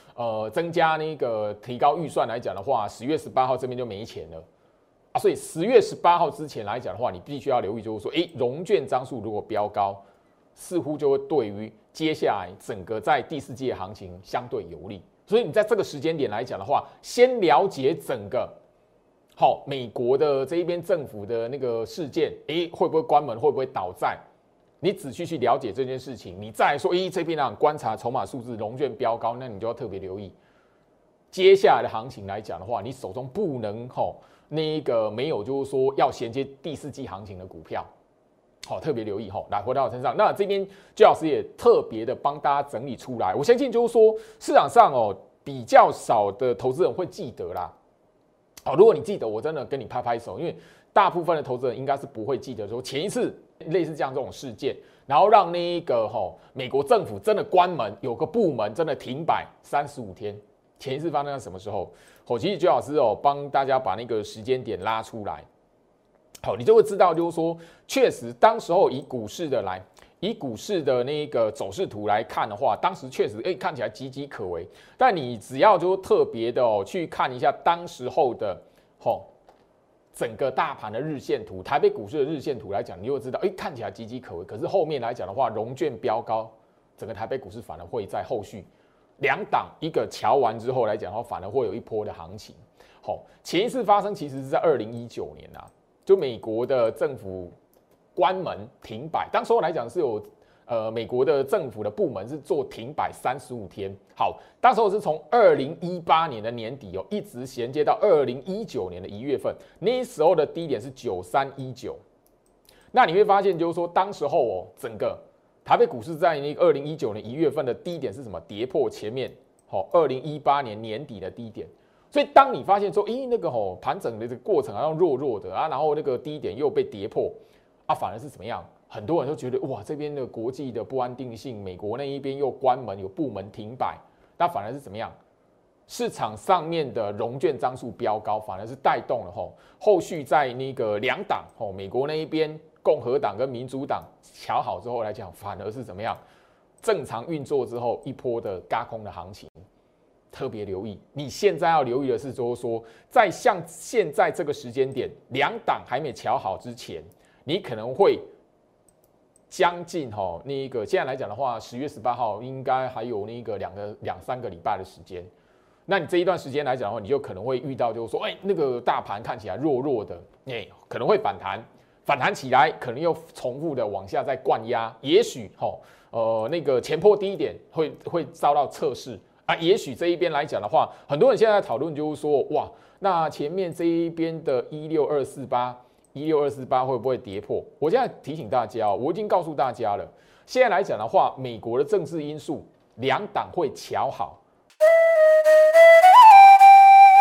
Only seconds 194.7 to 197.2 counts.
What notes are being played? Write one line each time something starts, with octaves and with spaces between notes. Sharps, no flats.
D#5
E5
D#5
D#5
E5
F#5
B5
A5
G5
G5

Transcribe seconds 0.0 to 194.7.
呃增加那个提高预算来讲的话，十月十八号这边就没钱了啊。所以十月十八号之前来讲的话，你必须要留意，就是说，诶，融券张数如果飙高，似乎就会对于接下来整个在第四季的行情相对有利。所以你在这个时间点来讲的话，先了解整个好美国的这一边政府的那个事件，诶，会不会关门，会不会倒债？你仔细去了解这件事情，你再说，诶，这边呢观察筹码数字，龙卷飙高，那你就要特别留意接下来的行情来讲的话，你手中不能吼那一个没有，就是说要衔接第四季行情的股票。好，特别留意哈，来回到我身上。那这边朱老师也特别的帮大家整理出来。我相信就是说，市场上哦比较少的投资人会记得啦。哦，如果你记得，我真的跟你拍拍手，因为大部分的投资人应该是不会记得说前一次类似这样这种事件，然后让那一个哈美国政府真的关门，有个部门真的停摆三十五天。前一次发生在什么时候？哦，其实居老师哦帮大家把那个时间点拉出来。好，你就会知道，就是说，确实，当时候以股市的来，以股市的那个走势图来看的话，当时确实，哎，看起来岌岌可危。但你只要就特别的哦，去看一下当时候的，吼，整个大盘的日线图，台北股市的日线图来讲，你就知道，哎，看起来岌岌可危。可是后面来讲的话，融券飙高，整个台北股市反而会在后续两档一个瞧完之后来讲的话，反而会有一波的行情。好，前一次发生其实是在二零一九年呐。就美国的政府关门停摆，当时候来讲是有呃美国的政府的部门是做停摆三十五天。好，当时候是从二零一八年的年底哦，一直衔接到二零一九年的一月份，那时候的低点是九三一九。那你会发现，就是说当时候哦，整个台北股市在那二零一九年一月份的低点是什么？跌破前面好二零一八年年底的低点。所以，当你发现说，咦，那个吼盘整的这个过程好像弱弱的啊，然后那个低点又被跌破啊，反而是怎么样？很多人都觉得哇，这边的国际的不安定性，美国那一边又关门，有部门停摆，那反而是怎么样？市场上面的融券张数飙高，反而是带动了吼，后续在那个两党吼，美国那一边共和党跟民主党调好之后来讲，反而是怎么样？正常运作之后一波的嘎空的行情。特别留意，你现在要留意的是，就是说，在像现在这个时间点，两党还没调好之前，你可能会将近哈那一个现在来讲的话，十月十八号应该还有那个两个两三个礼拜的时间。那你这一段时间来讲的话，你就可能会遇到，就是说，哎，那个大盘看起来弱弱的，哎，可能会反弹，反弹起来，可能又重复的往下再灌压，也许哈，呃，那个前坡低点会会遭到测试啊，也许这一边来讲的话，很多人现在讨论就是说，哇，那前面这一边的一六二四八，一六二四八会不会跌破？我现在提醒大家，我已经告诉大家了，现在来讲的话，美国的政治因素两党会瞧好。